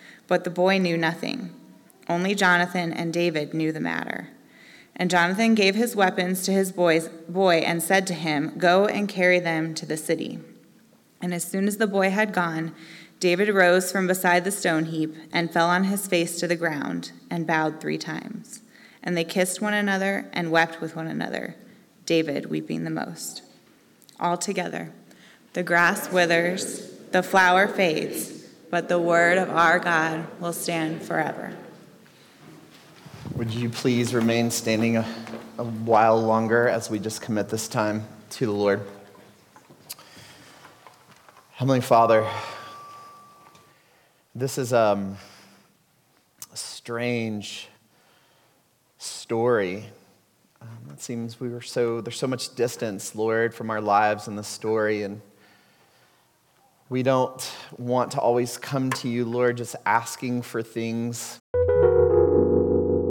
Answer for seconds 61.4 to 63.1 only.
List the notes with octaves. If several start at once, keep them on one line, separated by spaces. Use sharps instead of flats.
F2 B4
G#4 B4
D#3
F#4 A#4
F2
F4 G#4
F2
D4
F#3 B3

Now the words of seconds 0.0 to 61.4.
But the boy knew nothing. Only Jonathan and David knew the matter. And Jonathan gave his weapons to his boy's boy and said to him, Go and carry them to the city. And as soon as the boy had gone, David rose from beside the stone heap and fell on his face to the ground and bowed three times. And they kissed one another and wept with one another, David weeping the most. All together, the grass withers, the flower fades, but the word of our God will stand forever. Would you please remain standing a, a, while longer as we just commit this time to the Lord? Heavenly Father, this is um, a strange story. Um, it seems we were so, there's so much distance, Lord, from our lives in the story. And we don't want to always come to you, Lord, just asking for things.